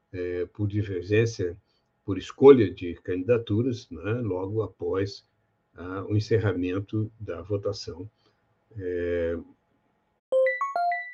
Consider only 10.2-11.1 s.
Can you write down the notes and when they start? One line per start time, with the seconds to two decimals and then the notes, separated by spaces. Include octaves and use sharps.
10.32 C5
10.46 B6
10.61 C#6
10.76 F5
10.92 B6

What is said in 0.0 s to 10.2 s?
é, por divergência, por escolha de candidaturas, né, logo após o encerramento da votação. É,